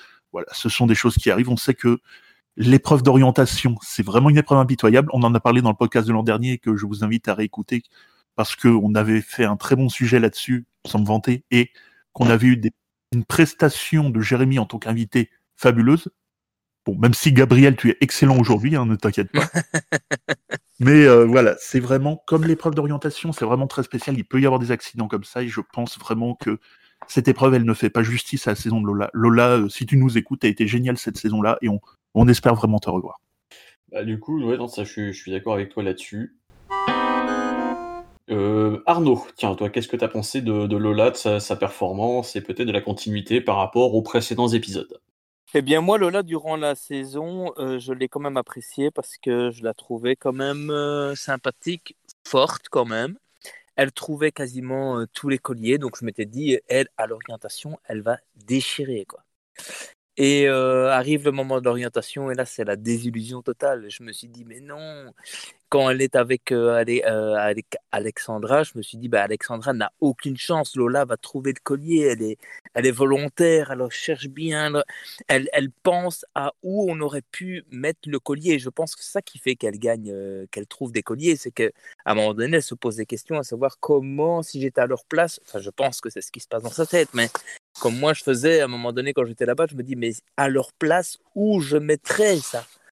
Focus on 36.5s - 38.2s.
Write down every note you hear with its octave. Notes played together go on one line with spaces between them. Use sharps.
G4 B5
B3 C4 D#4
G#4 F#6
F4